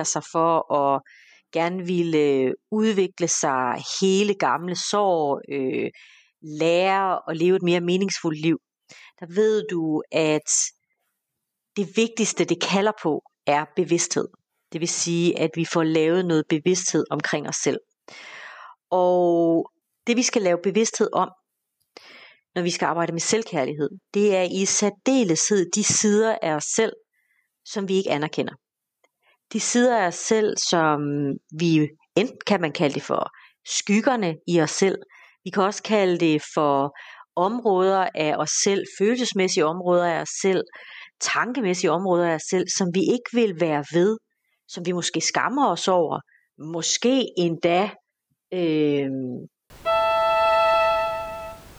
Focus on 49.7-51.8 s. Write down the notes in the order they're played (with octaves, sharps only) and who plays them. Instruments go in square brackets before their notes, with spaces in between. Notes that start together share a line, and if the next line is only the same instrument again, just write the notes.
[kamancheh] E5 A5